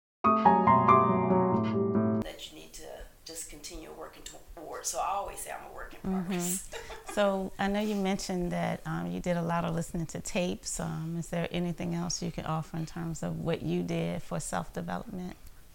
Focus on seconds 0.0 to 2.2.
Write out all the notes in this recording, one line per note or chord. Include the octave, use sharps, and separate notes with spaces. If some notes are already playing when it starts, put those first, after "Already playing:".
A3 C#6 D#6
F#3 G#5 A#5
B2 A#5 C6
A3 C6 D6
F#3
F#3
A2
G3
A2